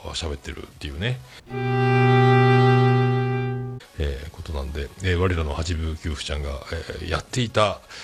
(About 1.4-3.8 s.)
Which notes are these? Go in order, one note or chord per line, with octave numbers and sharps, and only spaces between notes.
B2 G4